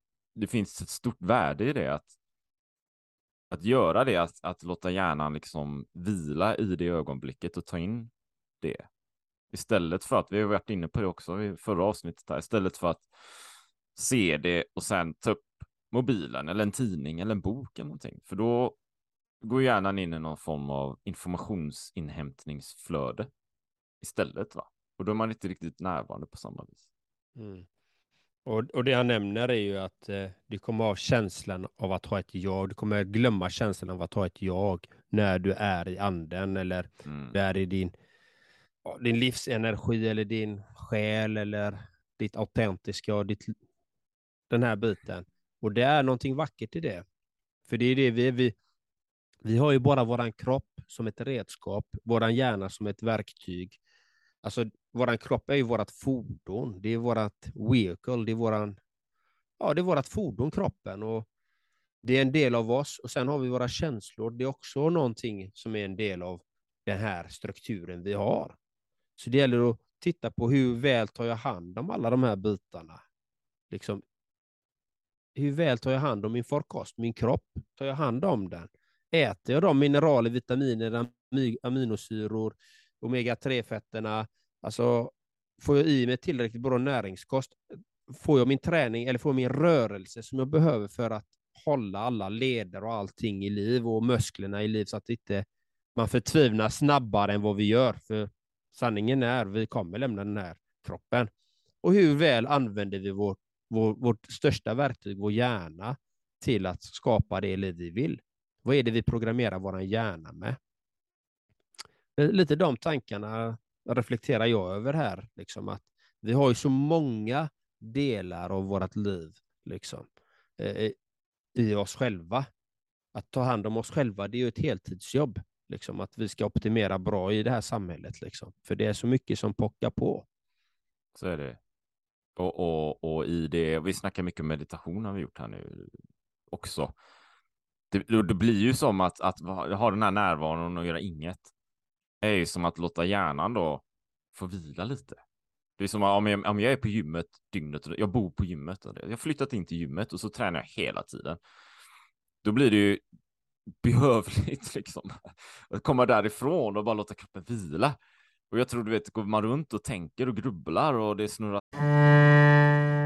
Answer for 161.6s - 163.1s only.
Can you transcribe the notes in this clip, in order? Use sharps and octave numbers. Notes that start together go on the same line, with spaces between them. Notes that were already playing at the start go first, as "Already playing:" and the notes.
D3